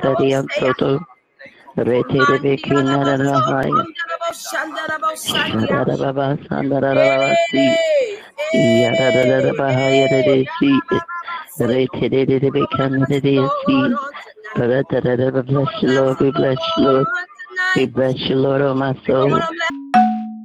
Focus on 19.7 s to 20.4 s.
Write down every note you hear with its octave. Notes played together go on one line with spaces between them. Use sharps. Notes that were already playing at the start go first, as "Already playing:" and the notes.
Already playing: C#4
A3 F#5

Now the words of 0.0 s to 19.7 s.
Radiam Soto. Rete de Bekina Rahaya. Shadara Baba Sandara Baba Si. Yadara Bahaya Si. Rete de Si. Bless you, Lord. We bless you, Lord. We bless you, Lord, oh my soul.